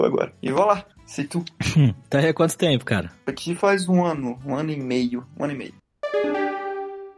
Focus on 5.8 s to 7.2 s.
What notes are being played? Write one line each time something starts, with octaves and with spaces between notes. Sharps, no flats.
D5
G#4
D4
G4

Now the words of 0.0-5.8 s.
agora. E vou lá, sei tu. tá aí há quanto tempo, cara? Aqui faz um ano, um ano e meio, um ano e meio.